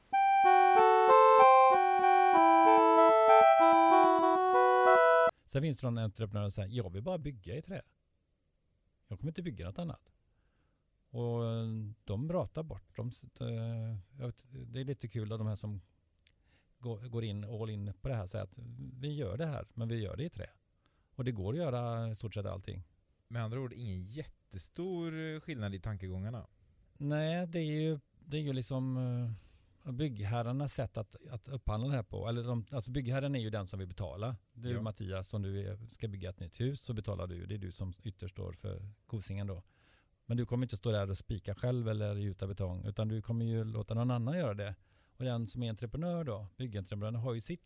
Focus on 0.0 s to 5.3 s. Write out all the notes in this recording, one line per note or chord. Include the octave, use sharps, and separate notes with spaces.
G5
F#4
A4
C5
G5
F#4
G5
E4
A4
E5
G5
E4
F#4
F#4
B4
E5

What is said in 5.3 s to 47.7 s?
Sen finns det någon entreprenör som säger jag vill bara bygga i trä. Jag kommer inte bygga något annat. Och eh, de ratar bort. De, eh, det är lite kul av de här som går går in all in på det här. Säger att vi gör det här, men vi gör det i trä. Och det går att göra i stort sett allting. Med andra ord, ingen jättestor skillnad i tankegångarna. Nej, det är ju, det är ju liksom eh, byggherrarnas sätt att, att upphandla det här på. Eller de, alltså byggherren är ju den som vill betala. Du Ja. Mattias, om du ska bygga ett nytt hus så betalar du. Det är du som ytterst står för kosingen då. Men du kommer inte stå där och spika själv eller gjuta betong utan du kommer ju låta någon annan göra det. Och den som är entreprenör då, byggentreprenören, har ju sitt